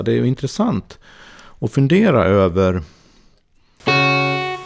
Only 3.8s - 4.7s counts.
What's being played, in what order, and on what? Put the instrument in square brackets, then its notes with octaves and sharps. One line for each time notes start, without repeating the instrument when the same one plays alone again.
[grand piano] C#3 [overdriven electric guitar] F#4